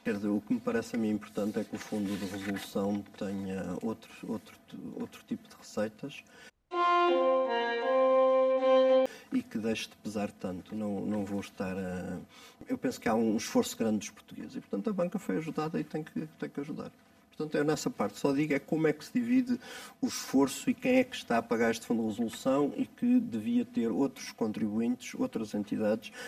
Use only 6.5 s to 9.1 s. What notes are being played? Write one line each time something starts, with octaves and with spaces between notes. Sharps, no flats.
F4
C4
A#3
C4
C4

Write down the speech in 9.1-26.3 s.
e que deixe de pesar tanto. Não, não vou estar a... Eu penso que há um esforço grande dos portugueses e, portanto, a banca foi ajudada e tem que, tem que ajudar. Portanto, é nessa parte. Só digo é como é que se divide o esforço e quem é que está a pagar este fundo de resolução e que devia ter outros contribuintes, outras entidades